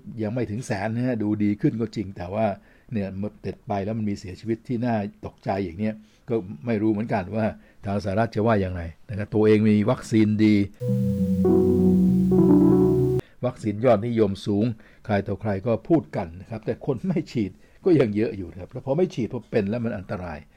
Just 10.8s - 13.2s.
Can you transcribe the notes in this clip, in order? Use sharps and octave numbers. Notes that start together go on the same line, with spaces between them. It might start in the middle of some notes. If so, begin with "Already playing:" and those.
Already playing: B2 B4
G3
F#2
F#3
F#2
F#4
B3 E4
F#2
F#3
D2
C3
D2
F#4
E3 E4
D2 D4
E4
C3 F#4
D2
C3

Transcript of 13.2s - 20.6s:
วัคซีนยอดนิยมสูงใครต่อใครก็พูดกันนะครับแต่คนไม่ฉีดก็ยังเยอะอยู่ครับแล้วพอไม่ฉีดพอเป็นแล้วมันอันตราย